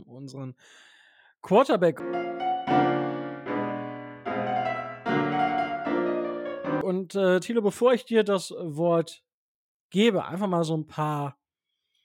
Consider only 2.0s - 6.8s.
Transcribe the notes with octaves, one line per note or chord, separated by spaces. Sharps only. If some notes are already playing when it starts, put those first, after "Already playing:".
Already playing: F3 A#3 C#4
F5
F#5
C#3 F3 A#3 D4 F#5
B2 G#3 B3 D4
B2 G#3 C4 F5
F#5
F5
E5
D3 F#3 A#3 F5
F#5
F5
F#5
F5
F3 A#3 D4 E5
D#5
D5
C#5
D#3 F#3 B3 D4 C5